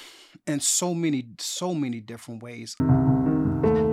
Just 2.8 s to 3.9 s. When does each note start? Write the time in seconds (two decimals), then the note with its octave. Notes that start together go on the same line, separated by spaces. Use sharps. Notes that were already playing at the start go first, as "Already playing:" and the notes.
Already playing: C3 D#3
2.89 C2
3.07 C2
3.26 D#3
3.45 C3
3.63 D#2 A3